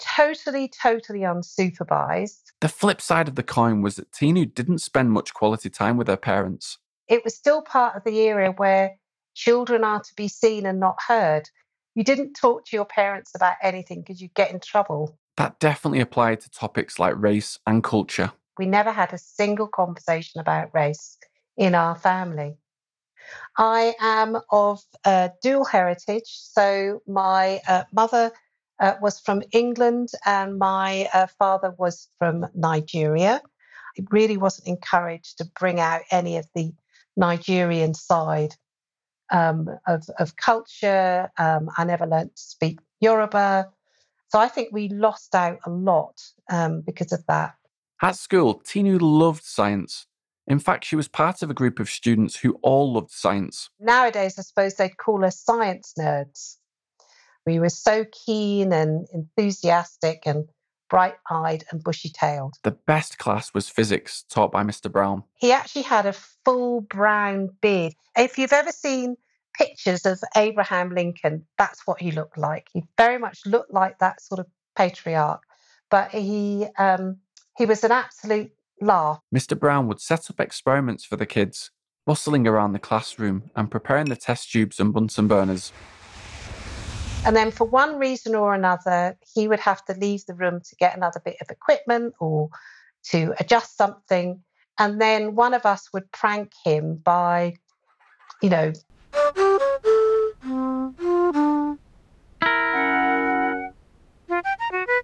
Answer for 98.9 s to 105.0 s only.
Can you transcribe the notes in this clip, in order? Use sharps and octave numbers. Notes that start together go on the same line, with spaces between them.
D5
G4
C#5
A4
C4
F4
D4
E4 A#4
F#2 C#4 F#5
F4
G5
A#5
F#4
B4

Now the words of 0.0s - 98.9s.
totally, totally unsupervised. The flip side of the coin was that Tinu didn't spend much quality time with her parents. It was still part of the era where children are to be seen and not heard. You didn't talk to your parents about anything because you'd get in trouble. That definitely applied to topics like race and culture. We never had a single conversation about race in our family. I am of uh, dual heritage. So my uh, mother uh, was from England and my uh, father was from Nigeria. It really wasn't encouraged to bring out any of the Nigerian side um, of, of culture. Um, I never learned to speak Yoruba. So I think we lost out a lot um, because of that. At school, Tinu loved science. In fact, she was part of a group of students who all loved science. Nowadays, I suppose they'd call us science nerds. We were so keen and enthusiastic and bright eyed and bushy tailed. The best class was physics, taught by Mr. Brown. He actually had a full brown beard. If you've ever seen pictures of Abraham Lincoln, that's what he looked like. He very much looked like that sort of patriarch, but he um, he was an absolute laugh. Mr. Brown would set up experiments for the kids, bustling around the classroom and preparing the test tubes and Bunsen burners. And then, for one reason or another, he would have to leave the room to get another bit of equipment or to adjust something. And then one of us would prank him by, you know,